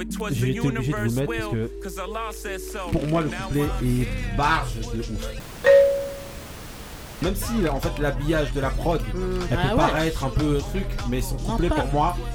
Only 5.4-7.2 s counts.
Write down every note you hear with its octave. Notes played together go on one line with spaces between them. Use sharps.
B4 C#5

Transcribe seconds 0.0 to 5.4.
It was the J'ai été obligé de universe vous mettre will, parce cause Allah said so. Pour moi, le couplet est barge de ouf.